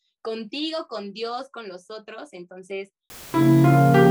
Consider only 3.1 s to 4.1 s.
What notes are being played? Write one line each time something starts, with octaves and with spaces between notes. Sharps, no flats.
C#3 F3 A#3 E4
F4
G4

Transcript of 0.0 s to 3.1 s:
Contigo, con Dios, con los otros. Entonces,